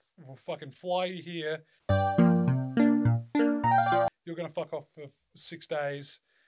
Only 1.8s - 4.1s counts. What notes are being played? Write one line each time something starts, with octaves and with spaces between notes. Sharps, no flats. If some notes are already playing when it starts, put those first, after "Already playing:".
G2 D5 G5
F3 A#3
C3
A#3 D4
A#2
A#3 D4
A#2 A#5
G5
F5
D5 G5
F3